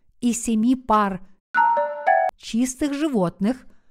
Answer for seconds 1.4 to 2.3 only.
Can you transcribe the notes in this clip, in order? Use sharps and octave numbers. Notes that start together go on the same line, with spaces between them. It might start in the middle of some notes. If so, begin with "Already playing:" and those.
A5 A#5 E6 F#6
D5
E5 F#5 G5 G#6 A6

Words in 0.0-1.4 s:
и семи пар